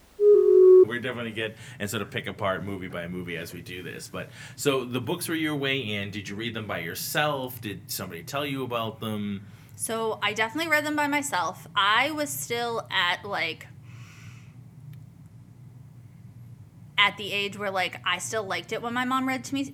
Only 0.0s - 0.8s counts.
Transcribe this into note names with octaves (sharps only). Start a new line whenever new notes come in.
G#4
F#4